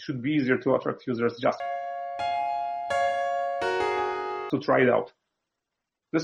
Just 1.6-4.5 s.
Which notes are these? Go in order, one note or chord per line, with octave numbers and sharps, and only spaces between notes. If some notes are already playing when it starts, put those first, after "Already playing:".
Already playing: C#5 F5
F5 G#5
C#5 F5
F#4 A#4
G#4
G#4